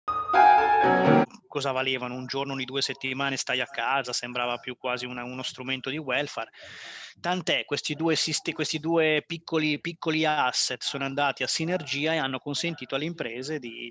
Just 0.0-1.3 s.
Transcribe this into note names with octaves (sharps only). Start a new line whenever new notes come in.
D#6
F#4 F5 G5 G#5
A4 G#5
B2 F#3 C#4 G#6
D#3 F#3 G3 A#3 C4 C#4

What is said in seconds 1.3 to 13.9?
cosa valevano? Un giorno, di due settimane stai a casa, sembrava più quasi una, uno strumento di welfare. Tant'è, questi due, questi due piccoli, piccoli asset sono andati a sinergia e hanno consentito alle imprese di,